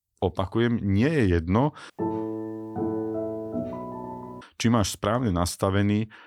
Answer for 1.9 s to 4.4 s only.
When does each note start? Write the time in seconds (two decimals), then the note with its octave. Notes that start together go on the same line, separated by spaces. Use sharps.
1.99 A2 A3 E4 A5
2.76 A2 A3 E4 F#5
3.14 E5
3.52 B1 B2 F#3 B3 E5
3.73 B5
3.92 A5
4.04 A5
4.10 B5
4.23 B5